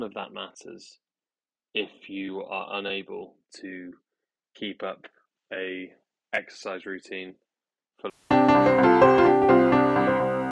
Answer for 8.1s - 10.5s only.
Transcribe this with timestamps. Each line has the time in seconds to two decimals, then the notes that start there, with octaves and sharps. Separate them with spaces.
8.30 C3 D4 G4
8.48 D4
8.54 C2
8.66 C4
8.78 C2
8.83 F4 A4
9.01 C3 G4 C5
9.18 F4
9.25 C3 D4 G4
9.42 G4
9.49 C2 C4 F4
9.72 C3 D4
9.96 C2
10.07 C4
10.20 C2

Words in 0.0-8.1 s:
of that matters if you are unable to keep up a exercise routine for